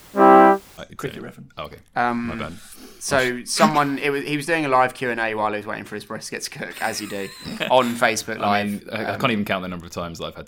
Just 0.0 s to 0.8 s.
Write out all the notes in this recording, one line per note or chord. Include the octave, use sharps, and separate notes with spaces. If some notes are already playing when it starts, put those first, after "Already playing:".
G3 C4 E4 G4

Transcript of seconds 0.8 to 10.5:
I- I- Cricket reference. Oh, okay. Um, My bad. So someone, it was, he was doing a live Q and A while he was waiting for his brisket to cook, as you do, on Facebook Live. I mean, I, I Um, can't even count the number of times that I've had